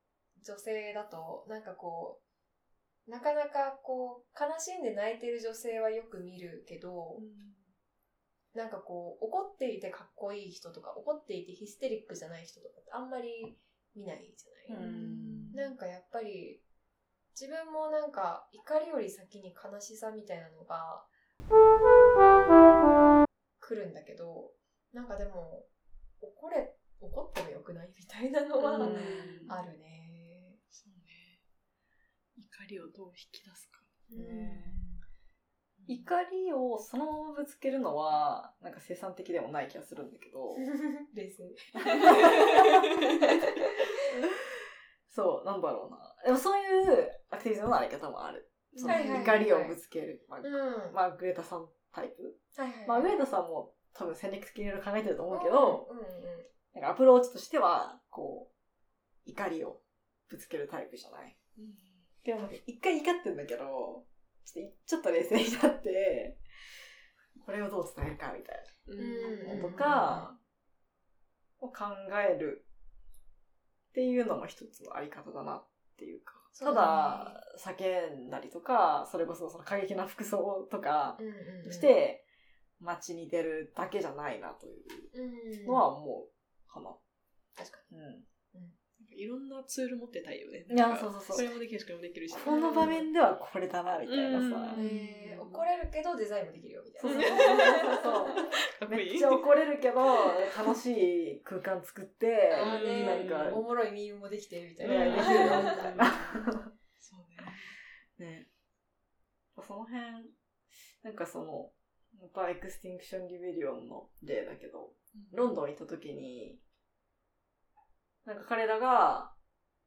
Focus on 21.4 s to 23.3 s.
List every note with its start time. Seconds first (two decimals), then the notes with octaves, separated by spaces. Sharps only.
21.52 A4
21.84 B4
22.17 G4
22.49 E4
22.82 D4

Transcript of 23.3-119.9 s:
来るんだけど、なんかでも、怒れ、怒ってもよくないみたいなのはうんあるね。そうね。怒りをどう引き出すか。ね怒りをそのままぶつけるのは、なんか生産的でもない気がするんだけど、冷静。そう、なんだろうな。でもそういうアクティビズムのあり方もある。怒りをぶつける。まあうん。まあ、グレタさんタイプ。はいはい。まあ、グレタさんも多分戦略的にいろいろ考えてると思うけど、うんうん。なんかアプローチとしては、こう、怒りをぶつけるタイプじゃない。でも一回怒ってんだけど、ちょっと、ちょっと冷静になって、これをどう伝えるかみたいうんなのとか、を考えるっていうのも一つのあり方だなっていうか。ただだ、叫んだりとか、それこそその過激な服装とか。して、街に出るだけじゃないなといううん。のは思うかな。確かうん。いろんなツール持ってたいよね。いやなんかそうそうそうこれもできるし、これもできるし。この場面ではこれだな、みたいなさ。怒れるけどデザインもできるよ、みたいそうな。そうそう。かっこいい。めっちゃ怒れるけど、楽しい空間作って、なんか、おもろいミームもできてるみたいね、な。できるよ、みたいな。そうね。ね。その辺、なんかその、また Extinction Rebellion の例だけど、ロンドン行った時に、なんか彼らが